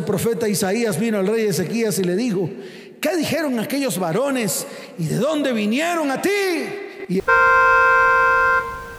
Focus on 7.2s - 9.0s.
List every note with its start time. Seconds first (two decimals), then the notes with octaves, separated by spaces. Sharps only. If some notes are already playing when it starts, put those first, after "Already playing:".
7.28 A#4 C5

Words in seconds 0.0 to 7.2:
profeta Isaías vino al rey Ezequías y le dijo, ¿qué dijeron aquellos varones y de dónde vinieron a ti? Y